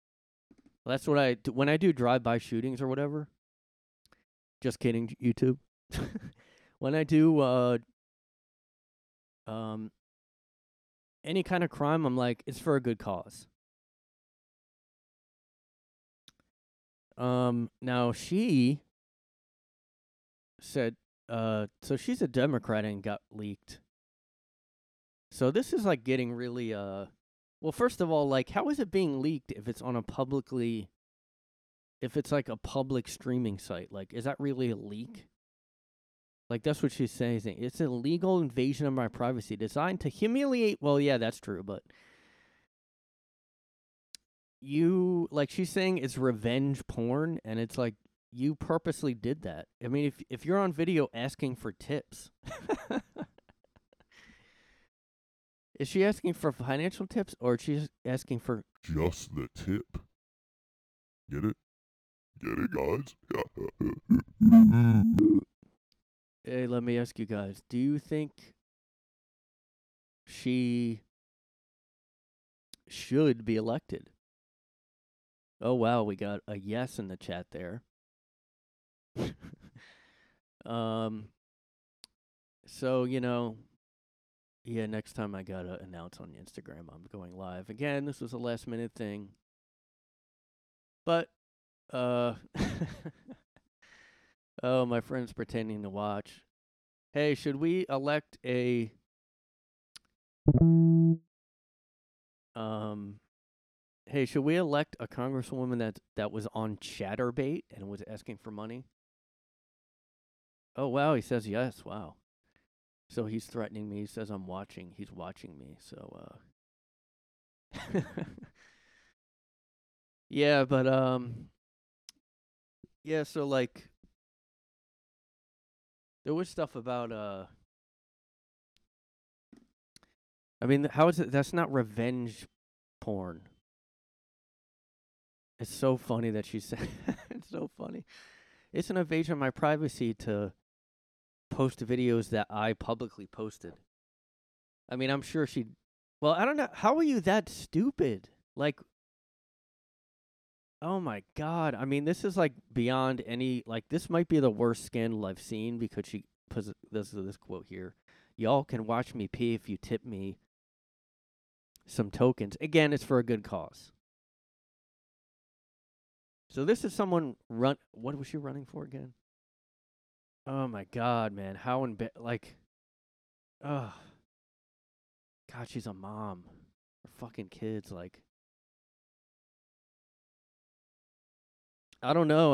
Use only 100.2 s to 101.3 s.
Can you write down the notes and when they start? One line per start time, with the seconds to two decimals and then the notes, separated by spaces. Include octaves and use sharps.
100.48 D3
100.54 B2
100.61 E3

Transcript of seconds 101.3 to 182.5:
um Hey, should we elect a congresswoman that that was on Chaturbate and was asking for money? Oh wow, he says yes. Wow. So he's threatening me. He says I'm watching. He's watching me. So uh Yeah, but um yeah, so like there was stuff about uh I mean, how is it that's not revenge porn? It's so funny that she said it's so funny. It's an invasion of my privacy to post videos that I publicly posted. I mean, I'm sure she Well, I don't know. How are you that stupid? Like Oh my god. I mean, this is like beyond any like this might be the worst scandal I've seen because she puts this this quote here. Y'all can watch me pee if you tip me some tokens. Again, it's for a good cause. So this is someone run what was she running for again? Oh my god, man. How in like oh God, she's a mom. Her fucking kids like I don't know.